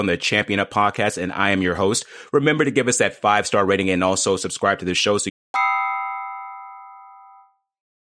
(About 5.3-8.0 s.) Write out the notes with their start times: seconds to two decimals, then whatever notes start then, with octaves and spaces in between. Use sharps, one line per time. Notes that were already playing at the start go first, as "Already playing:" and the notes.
5.54 G5 B5 D#6 E6 C7 C#7